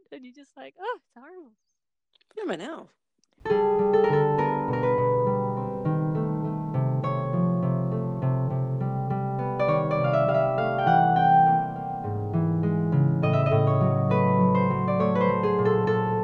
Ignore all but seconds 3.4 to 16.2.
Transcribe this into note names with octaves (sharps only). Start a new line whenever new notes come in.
G3 G#4 A4
G3
A4
A#4
D3 A4
B3 A#4
B2
A#4
B4
B2
G3
C4
D#3
A3
A3
C3
C3 C#5
F3
C3
A3
C3
C3
G3
G3
B3
D5
D#3 C#5
D5
C3
F5
E5
G3 F5
E5
A3 F5
G5
E3 F#5
C4 G5
A#3
A#3
G#2
E3
G#3
C#3
A2 D#5
E5
D#5
A2
C#5
F#3
A3 B4
F#3
C5
F#3
D5
A3 C#5
B4
C5
F#3
G#4
A#2
A4
A#2 A4